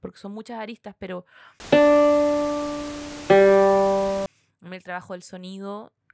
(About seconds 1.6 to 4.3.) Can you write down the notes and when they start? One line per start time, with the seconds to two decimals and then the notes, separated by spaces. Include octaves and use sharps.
1.72 D4
3.30 G3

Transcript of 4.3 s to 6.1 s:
el trabajo del sonido